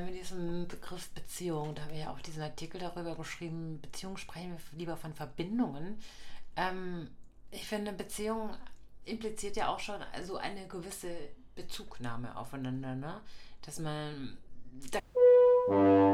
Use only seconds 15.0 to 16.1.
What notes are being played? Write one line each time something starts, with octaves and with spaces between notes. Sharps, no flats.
B4
G2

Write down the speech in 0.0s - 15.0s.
mit diesem Begriff Beziehung. Da haben wir ja auch diesen Artikel darüber geschrieben, Beziehung sprechen wir lieber von Verbindungen. Ähm, ich finde, Beziehung impliziert ja auch schon also eine gewisse Bezugnahme aufeinander, ne? Dass man, da